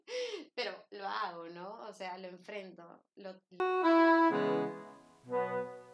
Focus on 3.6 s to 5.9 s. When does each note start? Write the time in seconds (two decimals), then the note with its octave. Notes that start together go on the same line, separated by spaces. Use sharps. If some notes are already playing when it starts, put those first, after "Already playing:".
Already playing: F#4
3.84 E4
4.30 C#3 E3 G#3 B3
5.25 B2 F#3 B3